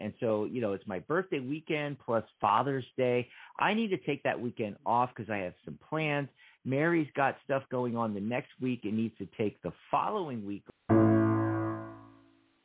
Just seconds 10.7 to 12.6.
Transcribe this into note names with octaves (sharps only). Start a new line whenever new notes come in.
A1 A2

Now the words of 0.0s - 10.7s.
And so, you know, it's my birthday weekend plus Father's Day. I need to take that weekend off because I have some plans. Mary's got stuff going on the next week and needs to take the following week